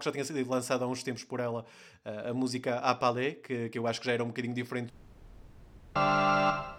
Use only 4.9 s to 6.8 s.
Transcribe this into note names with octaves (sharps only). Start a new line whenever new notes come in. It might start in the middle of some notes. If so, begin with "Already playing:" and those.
D3 G3 C5 E5 F6